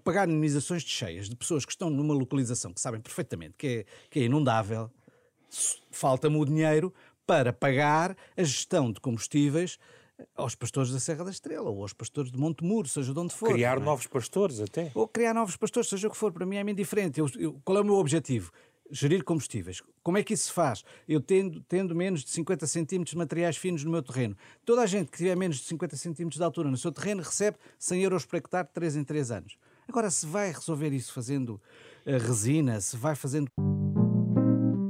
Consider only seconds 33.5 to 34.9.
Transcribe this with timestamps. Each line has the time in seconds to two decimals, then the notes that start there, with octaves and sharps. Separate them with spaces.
33.58 G2 D3 G3
33.96 A#2 F3 G#3
34.36 A#2 G3 C4 D#4
34.73 G3